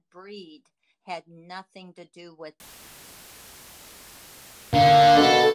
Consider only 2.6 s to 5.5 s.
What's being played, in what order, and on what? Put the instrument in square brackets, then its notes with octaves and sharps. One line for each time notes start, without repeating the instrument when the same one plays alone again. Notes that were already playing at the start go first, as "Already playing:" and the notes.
[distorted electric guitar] D3 [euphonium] A#3
[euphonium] B2 [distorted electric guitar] A4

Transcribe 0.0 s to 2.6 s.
breed had nothing to do with